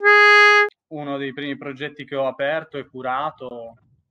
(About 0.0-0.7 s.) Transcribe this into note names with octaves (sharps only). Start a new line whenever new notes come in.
G#4